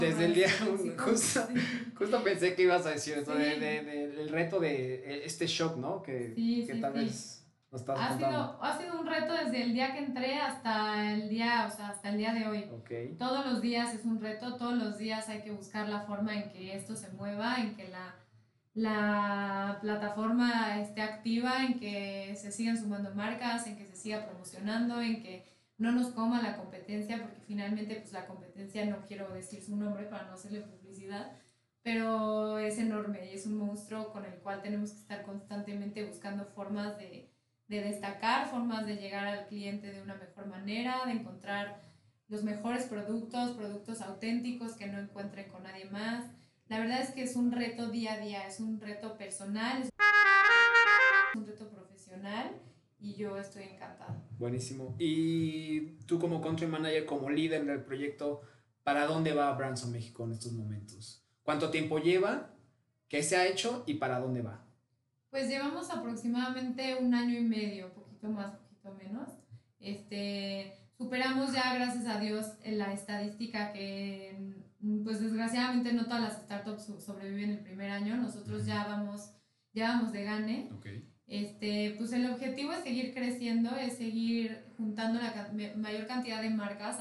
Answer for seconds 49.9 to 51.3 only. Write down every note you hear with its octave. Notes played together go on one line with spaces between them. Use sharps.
G#4
G#4
G4
G#4
A#4
A#4
G#4
C5
G4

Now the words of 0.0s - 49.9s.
Desde el día uno, justo, justo, pensé que ibas a decir eso, de, de, el reto de este shock, ¿no? Que, que tal vez nos estás ha sido, ha sido un reto desde el día que entré hasta el día, o sea, hasta el día de hoy. Okay. Todos los días es un reto, todos los días hay que buscar la forma en que esto se mueva, en que la, la plataforma esté activa, en que se sigan sumando marcas, en que se siga promocionando, en que no nos coma la competencia, porque finalmente pues la competencia, no quiero decir su nombre para no hacerle publicidad, pero es enorme y es un monstruo con el cual tenemos que estar constantemente buscando formas de, de destacar, formas de llegar al cliente de una mejor manera, de encontrar los mejores productos, productos auténticos que no encuentren con nadie más. La verdad es que es un reto día a día, es un reto personal, es